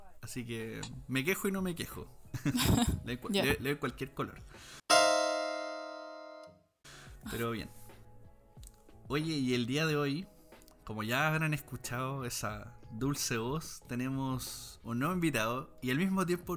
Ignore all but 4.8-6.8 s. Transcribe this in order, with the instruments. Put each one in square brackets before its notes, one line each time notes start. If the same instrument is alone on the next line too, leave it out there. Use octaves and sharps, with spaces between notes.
[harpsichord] D#4 C5 E5 F5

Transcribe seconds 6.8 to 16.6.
Pero bien. Oye, y el día de hoy, como ya habrán escuchado esa dulce voz, tenemos un nuevo invitado y al mismo tiempo